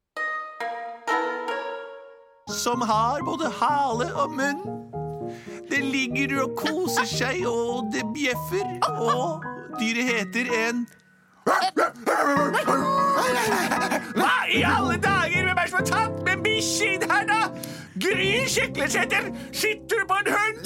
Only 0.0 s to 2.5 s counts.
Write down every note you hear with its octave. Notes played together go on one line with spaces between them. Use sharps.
D#5
A#3
B3 E4 A4 A#4
A#4 C#5